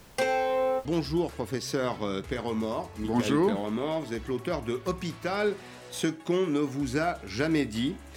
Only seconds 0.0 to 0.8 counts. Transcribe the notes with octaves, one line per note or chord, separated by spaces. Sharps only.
C4 A4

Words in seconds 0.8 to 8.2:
Bonjour, professeur euh, Perremort. Bonjour. Perremort, vous êtes l'auteur de Hôpital, ce qu'on ne vous a jamais dit.